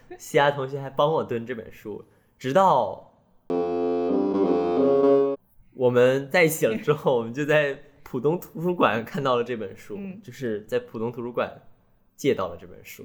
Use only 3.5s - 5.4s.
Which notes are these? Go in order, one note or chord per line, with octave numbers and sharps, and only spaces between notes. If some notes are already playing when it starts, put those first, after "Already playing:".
Already playing: F2
G2
G2
F2
C#3
C#3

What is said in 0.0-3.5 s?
西亚同学还帮我蹲这本书，直到